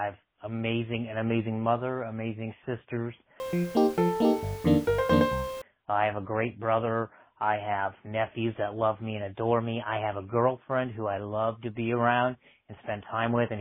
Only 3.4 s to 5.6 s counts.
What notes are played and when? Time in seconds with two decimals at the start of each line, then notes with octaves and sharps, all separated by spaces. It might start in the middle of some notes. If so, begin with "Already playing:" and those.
Already playing: C5
3.53 F3
3.75 A#3 D#4 G4
3.98 F3 A4
4.20 A#3 D#4 G4
4.43 G1
4.64 F2 D#3 A#3 D4
4.87 G1 A#4
4.98 C5
5.09 F2 D#3 A#3 D4 C5
5.21 C5
5.31 C2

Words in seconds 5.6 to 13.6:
I have a great brother. I have nephews that love me and adore me. I have a girlfriend who I love to be around and spend time with and